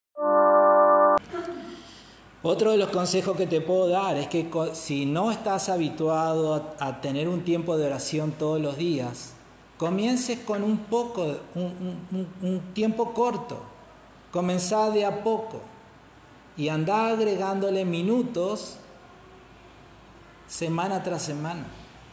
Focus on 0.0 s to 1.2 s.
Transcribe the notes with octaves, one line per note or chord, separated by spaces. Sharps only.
G3 D4 F4 D5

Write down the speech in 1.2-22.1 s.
Otro de los consejos que te puedo dar es que si no estás habituado a, tener un tiempo de oración todos los días, comiences con un poco, un, tiempo corto. Comenzá de a poco y anda agregándole minutos semana tras semana.